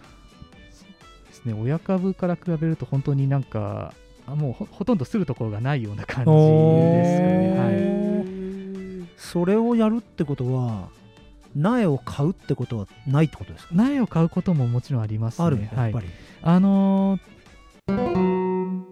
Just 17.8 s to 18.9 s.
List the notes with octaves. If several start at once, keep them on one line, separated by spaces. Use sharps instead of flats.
G3
B3
F4
F#3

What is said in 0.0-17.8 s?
そうですね。親株から比べると本当になんかあもうほほとんどするところがないような感じですかね、はい、はい、それをやるってことは苗を買うってことはないってことですか、苗を買うことももちろんありますね。あるやっぱり、はい、あのー